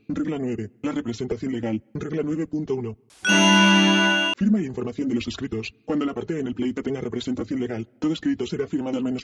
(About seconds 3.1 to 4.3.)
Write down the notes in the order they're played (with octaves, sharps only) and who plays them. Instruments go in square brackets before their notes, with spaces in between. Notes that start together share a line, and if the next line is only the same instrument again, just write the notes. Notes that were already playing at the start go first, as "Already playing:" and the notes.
[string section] G3 D4 E4 [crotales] F#6 E7 F7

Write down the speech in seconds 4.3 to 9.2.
Firma y información de los escritos. Cuando la parte en el pleito tenga representación legal, todo escrito será firmado al menos